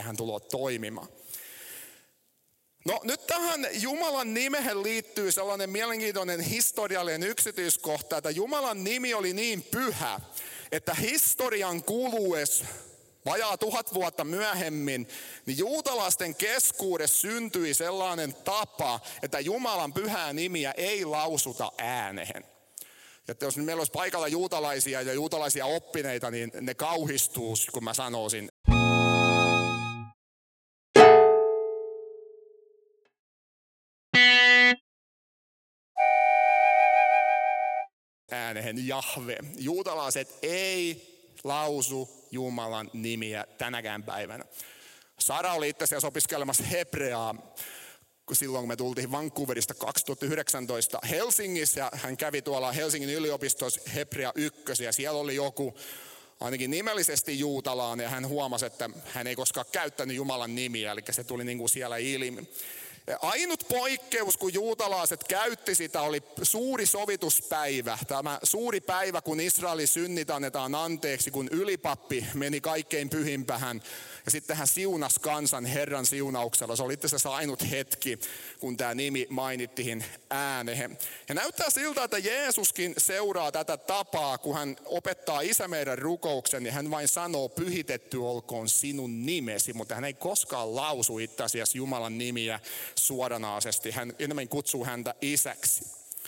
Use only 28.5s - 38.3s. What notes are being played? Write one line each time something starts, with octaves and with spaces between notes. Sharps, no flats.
F2 A#2 G#5 D#6
G#4 A4 E5 F#5
B3
D#5 F#5 G5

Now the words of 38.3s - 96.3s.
ääneen Jahve. Juutalaiset ei lausu Jumalan nimiä tänäkään päivänä. Sara oli itse asiassa opiskelemassa hebreaa silloin kun me tultiin Vancouverista 2019 Helsingissä ja hän kävi tuolla Helsingin yliopistossa Hebrea 1 ja siellä oli joku ainakin nimellisesti juutalainen ja hän huomasi, että hän ei koskaan käyttänyt Jumalan nimiä, eli se tuli niin kuin siellä ilmi. Ainut poikkeus, kun juutalaiset käytti sitä, oli suuri sovituspäivä. Tämä suuri päivä, kun Israelin synnit annetaan anteeksi, kun ylipappi meni kaikkein pyhimpähän. Ja sitten hän siunas kansan Herran siunauksella. Se oli itse asiassa ainut hetki, kun tämä nimi mainittiin ääneen. Ja näyttää siltä, että Jeesuskin seuraa tätä tapaa, kun hän opettaa isä meidän rukouksen, niin hän vain sanoo, pyhitetty olkoon sinun nimesi, mutta hän ei koskaan lausu itse asiassa Jumalan nimiä suoranaisesti. Hän enemmän kutsuu häntä isäksi.